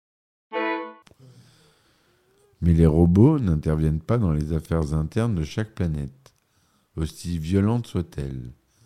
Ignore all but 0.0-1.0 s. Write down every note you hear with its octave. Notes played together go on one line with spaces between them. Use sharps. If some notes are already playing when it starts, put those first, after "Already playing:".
A3 E4 B4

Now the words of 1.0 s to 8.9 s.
Mais les robots n'interviennent pas dans les affaires internes de chaque planète, aussi violente soit-elle,